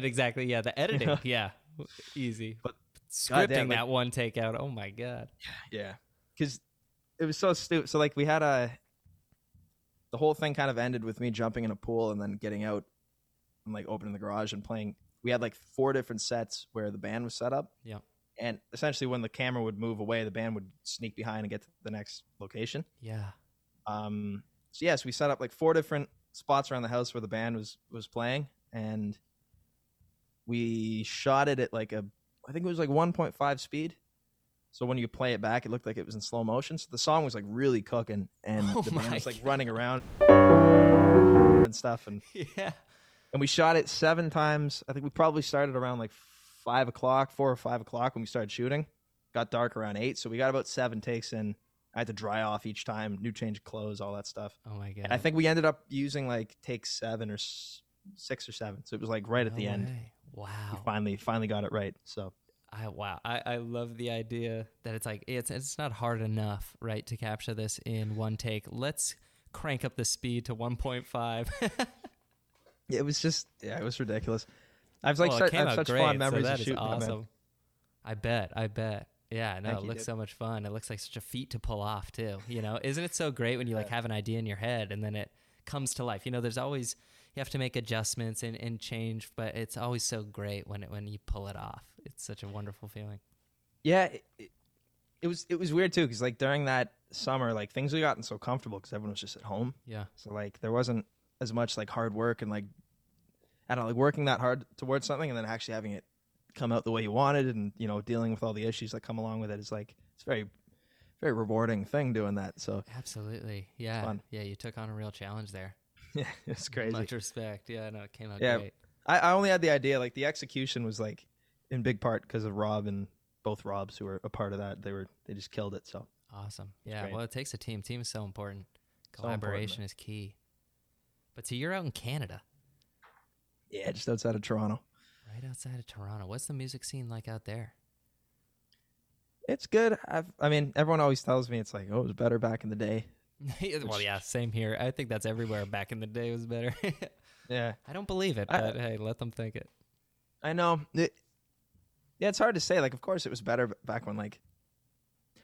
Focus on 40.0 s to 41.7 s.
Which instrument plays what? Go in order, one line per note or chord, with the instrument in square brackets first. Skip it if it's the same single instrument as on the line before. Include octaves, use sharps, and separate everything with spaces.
[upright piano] D5
G2 C#5
E3
D4
G2
F#3
D#2